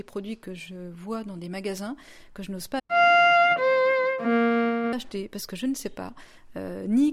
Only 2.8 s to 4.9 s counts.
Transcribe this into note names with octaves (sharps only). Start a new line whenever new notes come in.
F5
C5
A#3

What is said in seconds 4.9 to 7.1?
acheter parce que je ne sais pas euh, ni